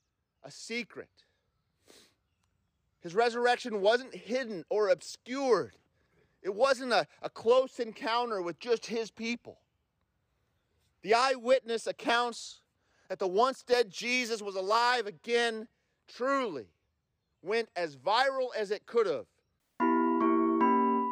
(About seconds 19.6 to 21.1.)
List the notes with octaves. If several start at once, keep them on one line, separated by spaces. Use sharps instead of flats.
B3 E4 G4 B5
A#3 E4 G4 C#6
A#3 C#4 G4 B5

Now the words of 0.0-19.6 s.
a secret. His resurrection wasn't hidden or obscured. It wasn't a, a close encounter with just his people. The eyewitness accounts that the once dead Jesus was alive again truly went as viral as it could have